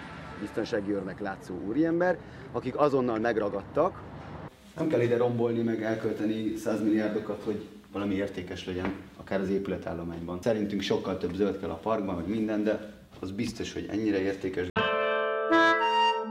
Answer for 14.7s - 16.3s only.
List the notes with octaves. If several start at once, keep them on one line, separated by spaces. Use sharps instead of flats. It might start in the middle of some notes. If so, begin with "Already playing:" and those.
A3 C5 D5
E4
A#5